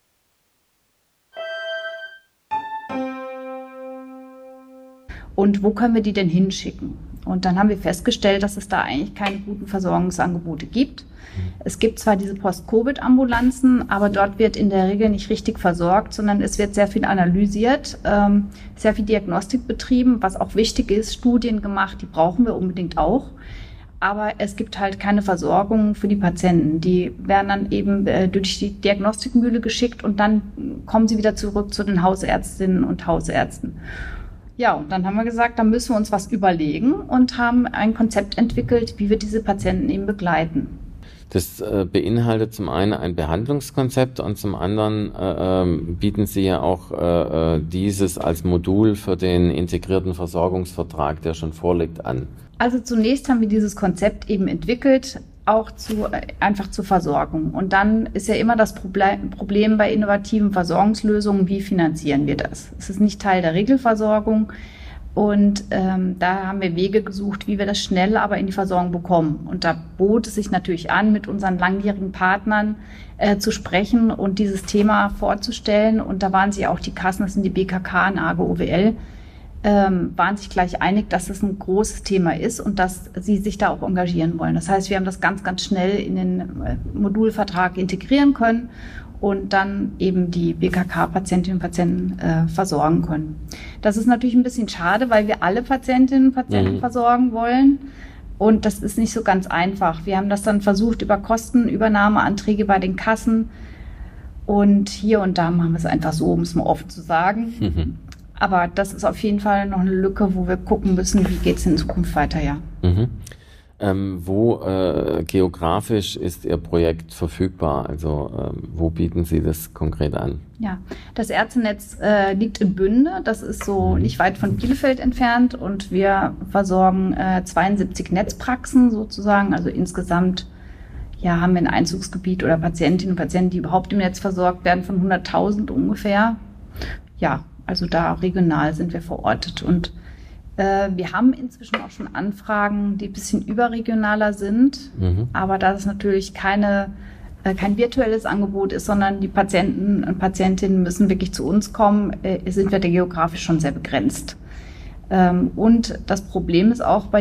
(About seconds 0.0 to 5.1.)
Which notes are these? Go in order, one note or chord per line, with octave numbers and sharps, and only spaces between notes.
E5 G6
A5
C4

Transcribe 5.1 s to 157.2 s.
Und wo können wir die denn hinschicken? Und dann haben wir festgestellt, dass es da eigentlich keine guten Versorgungsangebote gibt. Es gibt zwar diese Post-Covid-Ambulanzen, aber dort wird in der Regel nicht richtig versorgt, sondern es wird sehr viel analysiert, ähm, sehr viel Diagnostik betrieben, was auch wichtig ist, Studien gemacht, die brauchen wir unbedingt auch. Aber es gibt halt keine Versorgung für die Patienten. Die werden dann eben äh, durch die Diagnostikmühle geschickt und dann kommen sie wieder zurück zu den Hausärztinnen und Hausärzten. Ja, und dann haben wir gesagt, da müssen wir uns was überlegen und haben ein Konzept entwickelt, wie wir diese Patienten eben begleiten. Das äh, beinhaltet zum einen ein Behandlungskonzept und zum anderen äh, ähm, bieten Sie ja auch äh, äh, dieses als Modul für den integrierten Versorgungsvertrag, der schon vorliegt, an. Also zunächst haben wir dieses Konzept eben entwickelt, auch zu, einfach zur Versorgung. Und dann ist ja immer das Problem bei innovativen Versorgungslösungen, wie finanzieren wir das? Es ist nicht Teil der Regelversorgung. Und ähm, da haben wir Wege gesucht, wie wir das schnell aber in die Versorgung bekommen. Und da bot es sich natürlich an, mit unseren langjährigen Partnern äh, zu sprechen und dieses Thema vorzustellen. Und da waren sie auch die Kassen, das sind die BKK und AGOWL, ähm, waren sich gleich einig, dass es ein großes Thema ist und dass sie sich da auch engagieren wollen. Das heißt, wir haben das ganz, ganz schnell in den äh, Modulvertrag integrieren können und dann eben die BKK-Patientinnen und Patienten äh, versorgen können. Das ist natürlich ein bisschen schade, weil wir alle Patientinnen und Patienten mhm. versorgen wollen. Und das ist nicht so ganz einfach. Wir haben das dann versucht über Kostenübernahmeanträge bei den Kassen. Und hier und da machen wir es einfach so, um es mal offen zu sagen. Mhm. Aber das ist auf jeden Fall noch eine Lücke, wo wir gucken müssen, wie geht es in Zukunft weiter, ja. Mhm. Ähm, wo äh, geografisch ist Ihr Projekt verfügbar? Also ähm, wo bieten Sie das konkret an? Ja, das Ärztenetz äh, liegt in Bünde. Das ist so mhm. nicht weit von Bielefeld entfernt und wir versorgen äh, 72 Netzpraxen sozusagen. Also insgesamt ja, haben wir ein Einzugsgebiet oder Patientinnen und Patienten, die überhaupt im Netz versorgt werden, von 100.000 ungefähr. Ja, also da regional sind wir verortet und äh, wir haben inzwischen auch schon Anfragen, die ein bisschen überregionaler sind, mhm. aber da es natürlich keine, äh, kein virtuelles Angebot ist, sondern die Patienten und Patientinnen müssen wirklich zu uns kommen, äh, sind wir da geografisch schon sehr begrenzt. Ähm, und das Problem ist auch bei